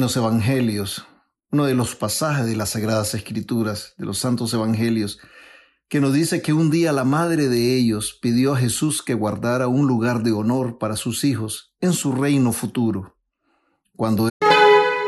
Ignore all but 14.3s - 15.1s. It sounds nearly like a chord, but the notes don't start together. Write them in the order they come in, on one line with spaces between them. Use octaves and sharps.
G#4 A#4 B4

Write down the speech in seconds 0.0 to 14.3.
los evangelios uno de los pasajes de las Sagradas Escrituras, de los Santos Evangelios, que nos dice que un día la madre de ellos pidió a Jesús que guardara un lugar de honor para sus hijos en su reino futuro. Cuando